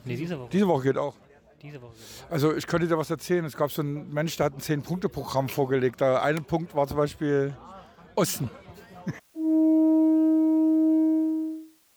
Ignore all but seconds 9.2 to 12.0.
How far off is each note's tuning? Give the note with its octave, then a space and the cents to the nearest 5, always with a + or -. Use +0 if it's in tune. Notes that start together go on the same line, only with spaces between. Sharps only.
D#4 +30